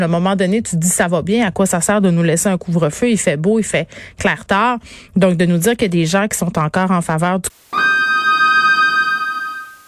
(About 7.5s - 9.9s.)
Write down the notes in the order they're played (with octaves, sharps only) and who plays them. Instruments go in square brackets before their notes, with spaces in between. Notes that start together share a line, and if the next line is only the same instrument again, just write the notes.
[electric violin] D#6 G6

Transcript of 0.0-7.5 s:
À un moment donné, tu te dis ça va bien, à quoi ça sert de nous laisser un couvre-feu? Il fait beau, il fait clair tard. Donc, de nous dire qu'il y a des gens qui sont encore en faveur du